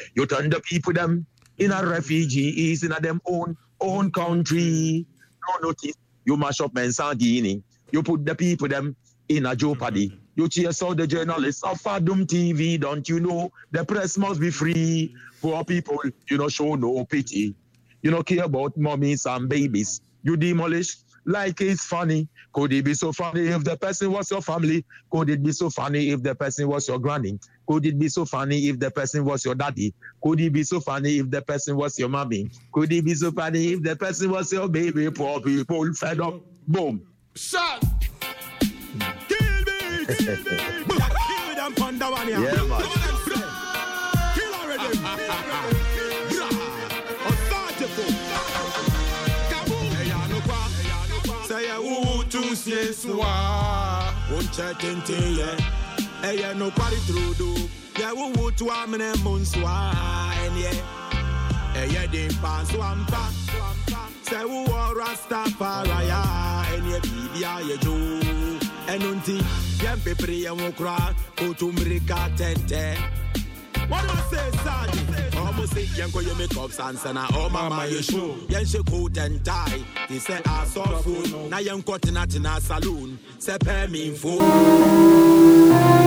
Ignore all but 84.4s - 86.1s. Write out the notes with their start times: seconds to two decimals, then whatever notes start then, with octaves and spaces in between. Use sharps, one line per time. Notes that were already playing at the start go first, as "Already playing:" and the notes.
Already playing: E3 G3 D#4
84.51 E3
84.81 G3 E4
85.11 E3
85.40 E3
85.70 C3 F4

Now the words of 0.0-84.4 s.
You turn the people them in a refugees in a them own own country. No notice. You mash up Mensangini. You put the people them in a jeopardy. You chase out the journalists of Fadum TV, don't you know? The press must be free. Poor people, you know, show no pity. You don't care about mummies and babies. You demolish like it's funny. Could it be so funny if the person was your family? Could it be so funny if the person was your granny? Could it be so funny if the person was your daddy? Could it be so funny if the person was your mommy? Could it be so funny if the person was your baby? Poor people fed up. Boom. Shut. Kill me, kill me. kill them, Yeah, man. sie swa Unche tente ye Eye no party through do. Ye wu wu tu amene mun swa Enye Eye din pan swampa Se wu wa rasta paraya Enye bibia ye jo Enunti Yen pepri ye wukra Kutumrika tente What do I say, Sergeant? Almost say, Yanko, you make up sense and oh, mama, you show. Yen she coat and tie. They say, I saw food. Now, young cotton at in a saloon. Say, pay me for.